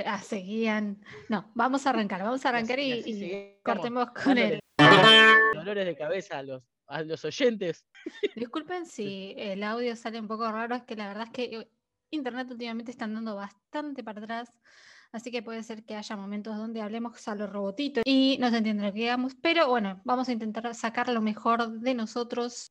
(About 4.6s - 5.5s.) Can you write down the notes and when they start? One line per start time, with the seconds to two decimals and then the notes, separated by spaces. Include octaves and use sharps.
4.79 D3
4.85 B2
4.91 G3
4.97 F#3
5.03 A3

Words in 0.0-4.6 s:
Ah, seguían. No, vamos a arrancar, vamos a arrancar y, así y cortemos con Dándole el.